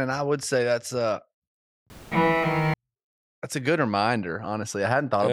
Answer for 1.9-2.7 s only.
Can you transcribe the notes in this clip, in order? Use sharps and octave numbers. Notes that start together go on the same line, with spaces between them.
E3
D#3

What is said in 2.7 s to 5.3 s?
that's a good reminder. Honestly, I hadn't thought Yeah.